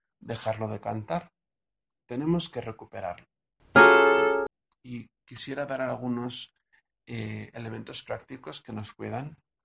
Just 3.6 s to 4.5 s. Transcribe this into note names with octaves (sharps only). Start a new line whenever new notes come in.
C#4 F4 F#4 G#4 A4 A#5 D6 F6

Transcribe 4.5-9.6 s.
Y quisiera dar algunos eh, elementos prácticos que nos puedan